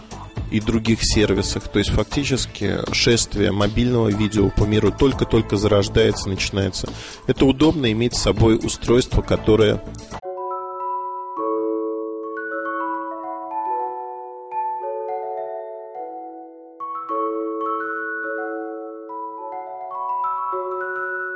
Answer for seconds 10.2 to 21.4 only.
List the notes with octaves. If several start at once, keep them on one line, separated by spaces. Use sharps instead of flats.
F#4 C#5 F#5
B5
E6
B5
E4 A4 C#5 C#6
C#6
F#6
E4 C#5 E6
C#6
B5
C#6
B5
E5
F#5
A5
F#4 B4 A5
F#5
A5
F#4 A4 C#5
F#5
E5
E5
E4 B4 F#5
C#6
E6
E4 A4 C#5 C#6
C#6
E6
F#6
E4 A4 C#5 E6
F#5
B5
F#4 C#5 A5
F#5
E5
F#5
C#6
B5
B5
E6
C#6
F#4 C#5 E6
E6
F#6
E6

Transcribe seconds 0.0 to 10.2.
и других сервисах. То есть фактически шествие мобильного видео по миру только-только зарождается, начинается. Это удобно иметь с собой устройство, которое